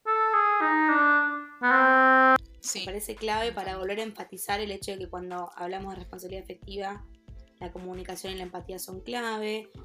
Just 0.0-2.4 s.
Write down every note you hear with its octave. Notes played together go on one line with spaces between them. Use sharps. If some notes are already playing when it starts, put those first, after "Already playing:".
A4
G#4
D#4
D4
B3
C4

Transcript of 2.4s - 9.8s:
Sí. Me parece clave para volver a enfatizar el hecho de que cuando hablamos de responsabilidad afectiva la comunicación y la empatía son clave,